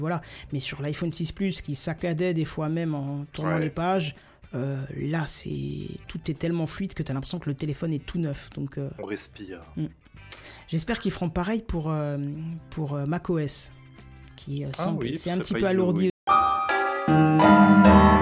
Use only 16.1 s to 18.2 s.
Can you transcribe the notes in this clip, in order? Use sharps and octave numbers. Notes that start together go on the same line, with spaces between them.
G5 D6 D#6
C#4 G4
D#3
G#2 D3 G3 D#5 F5 B5
D#2 A3 C5 D#5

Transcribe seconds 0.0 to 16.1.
Voilà. Mais sur l'iPhone 6 Plus, qui saccadait des fois même en tournant Ouais. les pages, euh, là, c'est tout est tellement fluide que t'as l'impression que le téléphone est tout neuf. Donc, euh, On respire. j'espère qu'ils feront pareil pour, euh, pour euh, macOS. Qui euh, Ah semble- oui, c'est un petit peu alourdi oui.